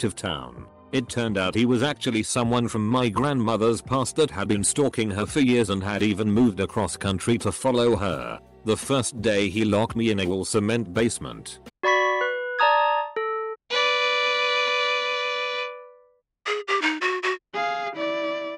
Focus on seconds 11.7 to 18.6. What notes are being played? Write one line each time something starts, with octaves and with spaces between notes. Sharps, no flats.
F#4 D5 B5 C#6 B6
B4
D5 A5 A#5 D#6 G#6
A4
B4 D5
G#4
G4
D#4
F#4
F#4
G#4 F5
E4 D5